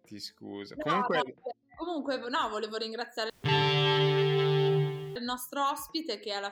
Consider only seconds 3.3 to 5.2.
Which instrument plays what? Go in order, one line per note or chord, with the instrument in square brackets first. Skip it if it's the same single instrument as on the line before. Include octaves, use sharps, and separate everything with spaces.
[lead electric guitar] D3 A5 [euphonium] G4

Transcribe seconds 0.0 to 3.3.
ti scuso. No, Comunque... No, Comunque, no, volevo ringraziare